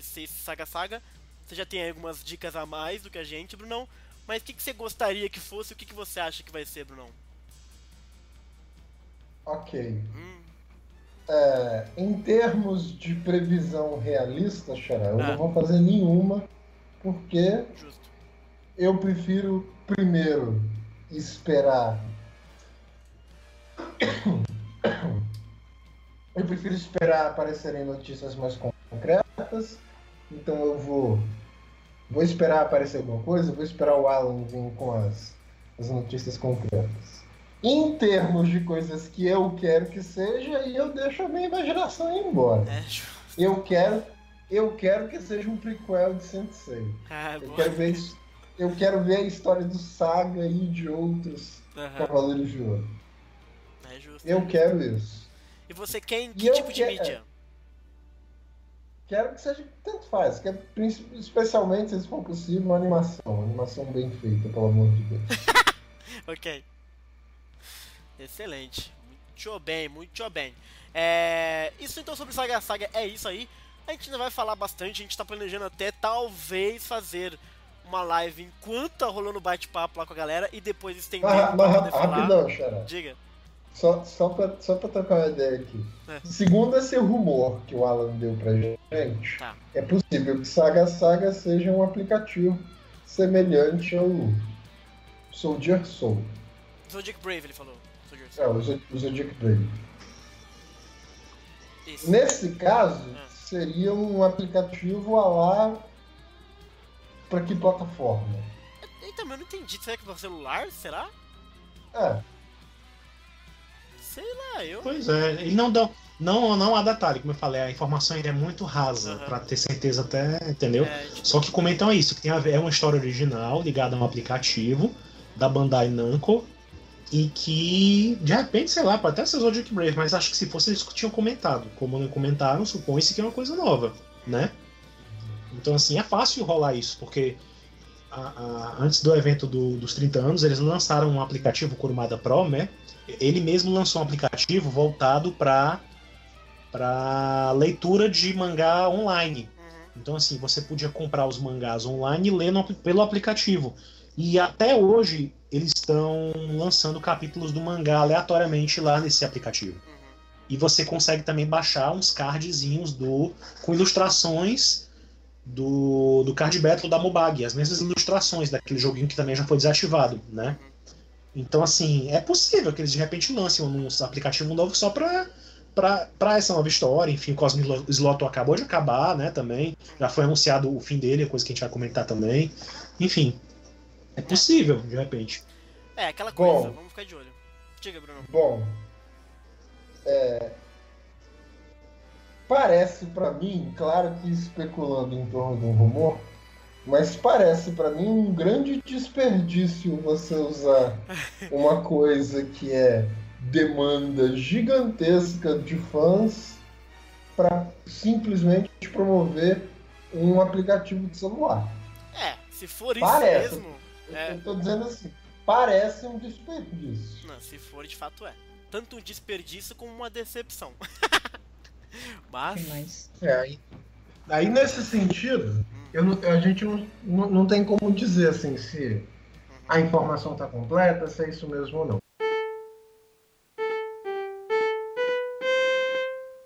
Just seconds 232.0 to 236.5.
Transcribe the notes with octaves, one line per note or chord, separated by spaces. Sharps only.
A4
A4
G4
A4
B4
C5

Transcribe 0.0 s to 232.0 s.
ser esse Saga Saga. Você já tem algumas dicas a mais do que a gente, Brunão. Mas o que, que você gostaria que fosse o que, que você acha que vai ser, Brunão? Ok. Hum, É, em termos de previsão realista, Xará, eu Ah. não vou fazer nenhuma, porque justo. eu prefiro primeiro esperar. Eu prefiro esperar aparecerem notícias mais concretas. Então eu vou. Vou esperar aparecer alguma coisa, vou esperar o Alan vir com as, as notícias concretas. Em termos de coisas que eu quero que seja, e eu deixo a minha imaginação ir embora. É. Eu quero, eu quero que seja um prequel de Sensei. Ah, Eu boa. quero ver, eu quero ver a história do Saga e de outros Aham, Cavaleiros de Ouro. é justo. Eu quero isso. E você quer em E que eu tipo de quero- mídia? Quero que seja tanto faz, que é especialmente se for possível uma animação, uma animação bem feita, pelo amor de Deus. Ok. Excelente. Muito bem, muito bem. É... Isso então sobre Saga Saga é isso aí. A gente ainda vai falar bastante, a gente tá planejando até talvez fazer uma live enquanto tá rolando bate-papo lá com a galera e depois estender pra mas rapidão, Xará. Diga. Só, só, pra, só pra trocar uma ideia aqui. É. Segundo esse rumor que o Alan deu pra gente, Tá. é possível que Saga Saga seja um aplicativo semelhante ao Soldier Soul. Zodiac Brave, ele falou. Soldier É, o Zo- o Zodiac Brave. Isso. Nesse caso, É. seria um aplicativo a lá pra que plataforma? Eita, mas eu não entendi. Será que é pra celular? Será? É, Sei lá, eu. Pois é, ele não dá. Não, não há detalhe, como eu falei, a informação ainda é muito rasa, Aham. pra ter certeza até, entendeu? É, tipo, Só que comentam isso, que tem a ver, é uma história original ligada a um aplicativo da Bandai Namco e que, de repente, sei lá, pode até ser Zodiac Brave, mas acho que se fosse eles tinham comentado. Como não comentaram, supõe-se que é uma coisa nova, né? Então, assim, é fácil rolar isso, porque a- a- antes do evento do- dos 30 anos, eles lançaram um aplicativo, o Kurumada Pro, né? Ele mesmo lançou um aplicativo voltado para para leitura de mangá online. uhum. Então, assim, você podia comprar os mangás online e ler no- pelo aplicativo. E até hoje eles estão lançando capítulos do mangá aleatoriamente lá nesse aplicativo. Uhum. E você consegue também baixar uns cardzinhos do com ilustrações do, do card battle da Mobag, as mesmas ilustrações daquele joguinho que também já foi desativado, né? Então, assim, é possível que eles de repente lancem um aplicativo novo só pra, pra, pra essa nova história. Enfim, o Cosmic Slot acabou de acabar, né? Também. Já foi anunciado o fim dele, coisa que a gente vai comentar também. Enfim. É possível, de repente. É, aquela coisa, Bom. vamos ficar de olho. Diga, Bruno. Bom, é, parece pra mim, claro que especulando em torno de um rumor, mas parece pra mim um grande desperdício você usar uma coisa que é demanda gigantesca de fãs para simplesmente promover um aplicativo de celular. É, se for isso Parece. mesmo. Eu, É. eu tô dizendo assim, parece um desperdício. Não, se for de fato é. Tanto um desperdício como uma decepção. Mas. É, aí, nesse sentido, eu a gente não, não, não tem como dizer assim se a informação está completa, se é isso mesmo ou não.